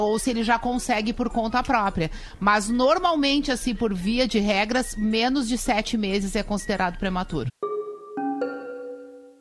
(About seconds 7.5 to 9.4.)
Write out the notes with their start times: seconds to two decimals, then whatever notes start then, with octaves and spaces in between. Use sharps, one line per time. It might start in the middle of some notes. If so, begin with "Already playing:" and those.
7.63 G#4
8.17 C#4
8.41 B4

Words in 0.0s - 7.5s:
Ou se ele já consegue por conta própria. Mas normalmente, assim, por via de regras, menos de sete meses é considerado prematuro.